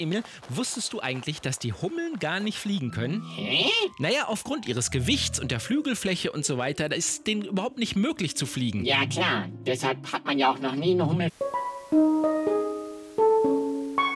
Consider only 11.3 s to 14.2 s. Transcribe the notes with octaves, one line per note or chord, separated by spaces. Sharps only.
C#5
B5
D#4
D#5
G#4
A4
C#4
C#6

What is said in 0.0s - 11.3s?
Emil, wusstest du eigentlich, dass die Hummeln gar nicht fliegen können? Hä? Naja, aufgrund ihres Gewichts und der Flügelfläche und so weiter, da ist denen überhaupt nicht möglich zu fliegen. Ja klar, deshalb hat man ja auch noch nie eine Hummel